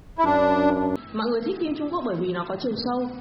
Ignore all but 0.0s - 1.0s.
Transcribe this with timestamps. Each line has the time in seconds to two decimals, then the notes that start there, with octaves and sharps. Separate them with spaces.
0.18 E4
0.24 F#2 D4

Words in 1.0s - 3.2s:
mọi người thích phim Trung Quốc bởi vì nó có chiều sâu.